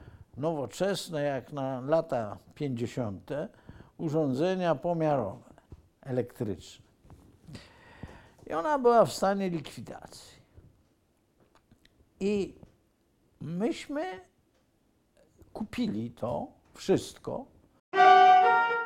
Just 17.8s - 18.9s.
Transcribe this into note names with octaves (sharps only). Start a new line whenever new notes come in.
G4 F#5
A#4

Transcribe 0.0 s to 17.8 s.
nowoczesne, jak na lata 50., urządzenia pomiarowe, elektryczne. I ona była w stanie likwidacji. I myśmy kupili to wszystko,